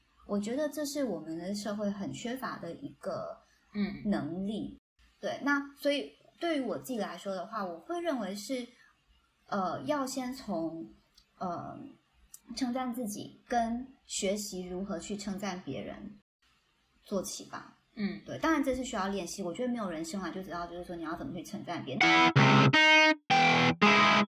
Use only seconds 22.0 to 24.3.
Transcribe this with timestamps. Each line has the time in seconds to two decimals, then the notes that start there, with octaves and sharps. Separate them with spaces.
22.01 E4 F#5
22.36 C#2 C3
22.74 D#4
23.31 E2 G5
23.83 G#3 E4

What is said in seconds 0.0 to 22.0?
我觉得这是我们的社会很缺乏的一个嗯能力。对，那所以对于我自己来说的话，我会认为是，呃，要先从呃称赞自己跟学习如何去称赞别人做起吧。嗯对，当然这是需要练习。我觉得没有人生来就知道，就是说你要怎么去称赞别人。